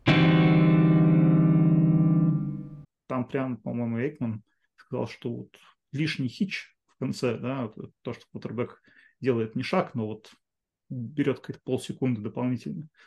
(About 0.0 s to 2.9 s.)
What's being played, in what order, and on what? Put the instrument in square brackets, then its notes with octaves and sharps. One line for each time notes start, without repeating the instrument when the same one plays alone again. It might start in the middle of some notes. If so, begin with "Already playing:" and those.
[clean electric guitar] D3 E3 G3 C4 D#4 F#4